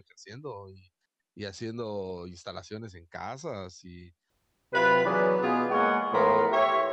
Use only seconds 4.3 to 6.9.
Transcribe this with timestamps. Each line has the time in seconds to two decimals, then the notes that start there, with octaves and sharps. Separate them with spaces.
4.73 C3 F#3 F4 B4
5.05 E3 F#3 B3 C#4 G#4 D5
5.42 B2 B3 F4 G#4
5.71 G#3 A#3 A#4 C#5 F#5 G#5
6.13 A2 E3 F3 B3 A#4 C6
6.52 G4 C#5 E5